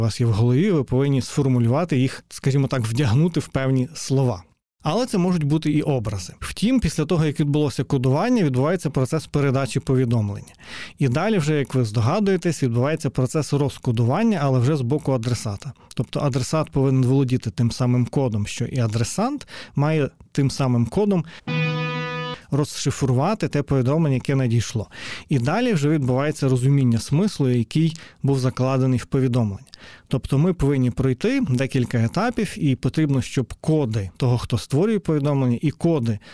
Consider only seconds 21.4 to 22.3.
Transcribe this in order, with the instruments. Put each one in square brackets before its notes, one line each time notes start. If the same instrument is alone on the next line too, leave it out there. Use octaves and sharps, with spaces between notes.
[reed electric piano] D#3 [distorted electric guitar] B3